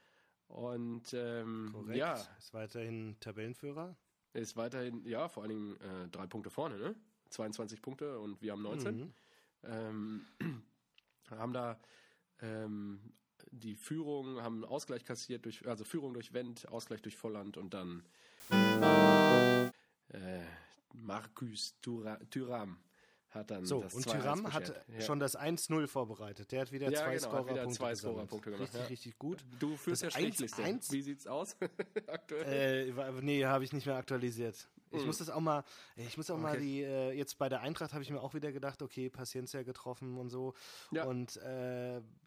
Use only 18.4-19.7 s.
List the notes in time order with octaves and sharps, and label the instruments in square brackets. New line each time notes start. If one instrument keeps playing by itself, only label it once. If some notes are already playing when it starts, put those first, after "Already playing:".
[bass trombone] A2 [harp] G3 B3 [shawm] B4
[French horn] D#3 [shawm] G4 [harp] E5 F#5 D6
[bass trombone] B2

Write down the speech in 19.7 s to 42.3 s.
äh, Marcus Thura- Thuram hat dann So, das und 2-1 Tyram hat. Ja. schon das 1-0 vorbereitet. Der hat wieder Ja, zwei genau, Scorerpunkte. Scorerpunkte gemacht, Richtig, ja. richtig gut. Du führst Das ja Strichliste. 1-1 Wie sieht's aus aktuell? Äh, nee, habe ich nicht mehr aktualisiert. Ich muss das auch mal, ich muss auch mal. Okay. die, äh, jetzt bei der Eintracht habe ich mir auch wieder gedacht, okay, Paciencia getroffen und so. Ja. Und äh,